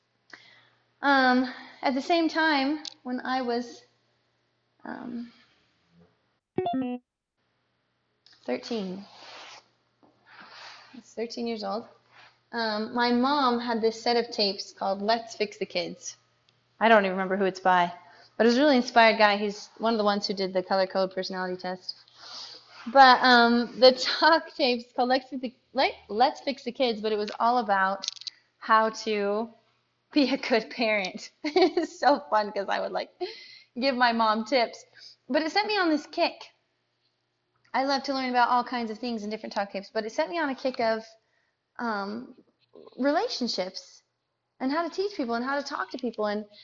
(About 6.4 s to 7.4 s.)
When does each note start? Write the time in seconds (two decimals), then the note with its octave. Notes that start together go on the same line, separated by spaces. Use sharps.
6.58 F#4
6.66 F5
6.74 C4
6.82 B3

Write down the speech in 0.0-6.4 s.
Um, at the same time, when I was um,